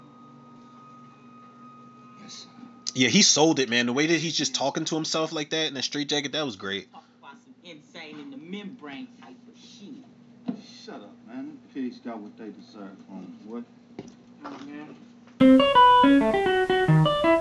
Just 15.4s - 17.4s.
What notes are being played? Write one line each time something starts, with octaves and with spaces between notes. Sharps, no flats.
C4
C#5
B4
C#4
A3
G4
F#4
F#4
D#3
D5
E4